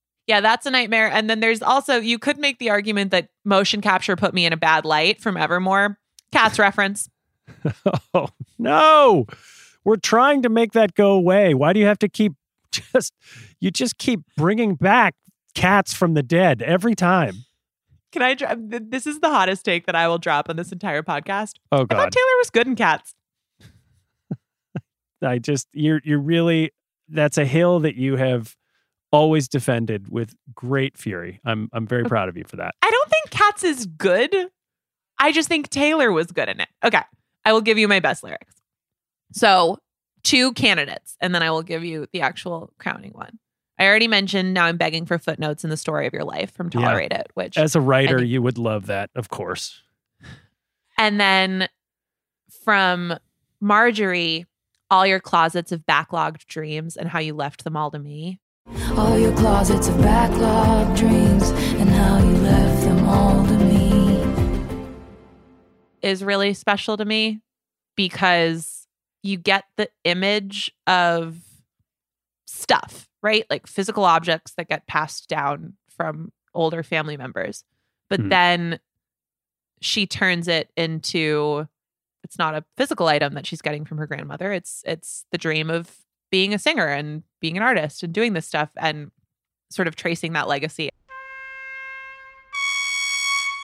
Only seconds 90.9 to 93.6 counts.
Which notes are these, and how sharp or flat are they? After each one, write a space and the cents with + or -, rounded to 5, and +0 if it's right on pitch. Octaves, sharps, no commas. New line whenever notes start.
C5 +30
C#6 +10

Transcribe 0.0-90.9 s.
Yeah, that's a nightmare. And then there's also you could make the argument that motion capture put me in a bad light from Evermore. Cats reference. oh, no. We're trying to make that go away. Why do you have to keep just you just keep bringing back cats from the dead every time. Can I? This is the hottest take that I will drop on this entire podcast. Oh I thought God, Taylor was good in cats. I just you're you're really that's a hill that you have always defended with great fury. I'm I'm very proud of you for that. I don't think cats is good. I just think Taylor was good in it. Okay. I will give you my best lyrics. So, two candidates, and then I will give you the actual crowning one. I already mentioned now I'm begging for footnotes in the story of your life from Yeah. Tolerate It, which As a writer, think- you would love that, of course. And then from Marjorie, all your closets of backlogged dreams and how you left them all to me. All your closets of backlog dreams and how you left them all to me. is really special to me because you get the image of stuff, right? Like physical objects that get passed down from older family members. But Hmm. then she turns it into it's not a physical item that she's getting from her grandmother. It's it's the dream of being a singer and being an artist and doing this stuff and sort of tracing that legacy.